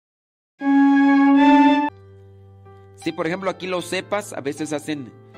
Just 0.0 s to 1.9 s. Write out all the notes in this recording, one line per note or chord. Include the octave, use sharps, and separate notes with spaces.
C#4 C#5 G#5
D4 A5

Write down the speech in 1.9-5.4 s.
Si por ejemplo aquí los sepas, a veces hacen